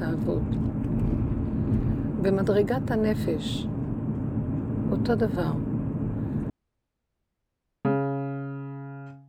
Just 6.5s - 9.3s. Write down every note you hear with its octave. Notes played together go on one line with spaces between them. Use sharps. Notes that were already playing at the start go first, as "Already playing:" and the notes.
C#3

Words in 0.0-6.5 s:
האבות. במדרגת הנפש, אותו דבר.